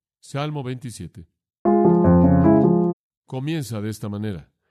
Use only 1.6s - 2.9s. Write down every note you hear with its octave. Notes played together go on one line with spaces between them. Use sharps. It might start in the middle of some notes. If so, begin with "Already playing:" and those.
G#3 F4
F3
F2
C#3
G#3 E4
F3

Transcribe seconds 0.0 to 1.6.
Salmo 27.